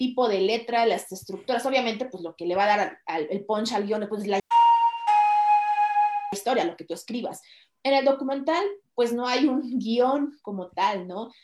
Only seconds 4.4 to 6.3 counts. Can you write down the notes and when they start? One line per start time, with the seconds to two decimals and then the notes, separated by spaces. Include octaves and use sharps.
4.51 A#5
5.07 G#5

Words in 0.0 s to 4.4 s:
tipo de letra, las estructuras. Obviamente, pues lo que le va a dar el punch al guion pues, es la